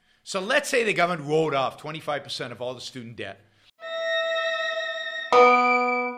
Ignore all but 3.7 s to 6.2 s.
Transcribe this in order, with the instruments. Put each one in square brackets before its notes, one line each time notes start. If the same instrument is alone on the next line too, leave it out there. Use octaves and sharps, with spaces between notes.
[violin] E5 A#6
[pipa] B3 [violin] D7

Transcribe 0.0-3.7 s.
So let's say the government wrote off 25% of all the student debt